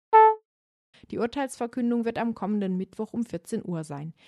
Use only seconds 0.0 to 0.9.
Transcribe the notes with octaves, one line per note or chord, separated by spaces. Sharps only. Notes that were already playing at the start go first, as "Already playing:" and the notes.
A4